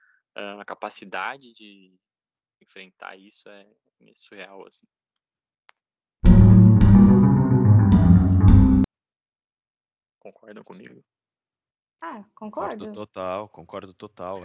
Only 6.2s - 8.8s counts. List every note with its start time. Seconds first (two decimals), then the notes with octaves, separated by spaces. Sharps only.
6.25 A#2 F#3
6.33 A2
6.41 G#2
6.50 A2
6.76 G2
6.80 G#2 G3
6.95 A#2
7.08 B2
7.23 C#3
7.37 C3
7.51 B2
7.65 G#2
7.79 G2
7.92 F#2 G#3
8.03 F2
8.15 F#2
8.40 G#2
8.48 G2 C4